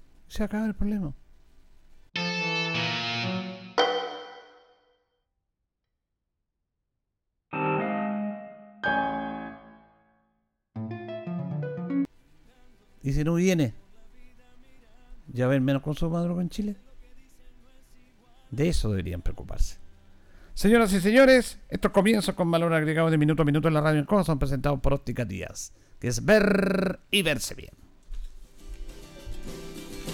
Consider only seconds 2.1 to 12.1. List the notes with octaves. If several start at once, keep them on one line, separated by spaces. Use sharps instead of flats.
F3 A4
E3
A#2
F#3
B4 G5
D#3 G3 C4 A5
G#3 D#5 F5
A1 C#5 G#5 G6
A2
F4
E5
F3
C#3
D3
B4
F3
C#4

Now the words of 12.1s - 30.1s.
Y si no viene, ya ven menos consumo de droga en Chile. De eso deberían preocuparse. Señoras y señores, estos comienzos con valor agregado de minuto a minuto en la radio en Coja son presentados por Óptica Díaz, que es ver y verse bien.